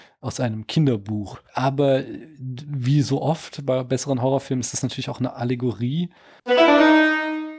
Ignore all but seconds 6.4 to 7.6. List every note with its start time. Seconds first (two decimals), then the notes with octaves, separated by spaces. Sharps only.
6.47 B3
6.58 E4
6.68 D4
6.78 D#4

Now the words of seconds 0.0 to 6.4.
aus einem Kinderbuch. Aber wie so oft bei besseren Horrorfilmen ist das natürlich auch eine Allegorie.